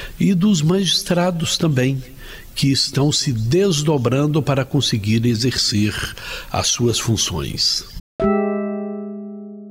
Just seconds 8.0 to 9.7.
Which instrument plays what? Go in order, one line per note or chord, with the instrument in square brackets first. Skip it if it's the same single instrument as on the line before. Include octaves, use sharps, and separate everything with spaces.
[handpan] G#3 G4 E5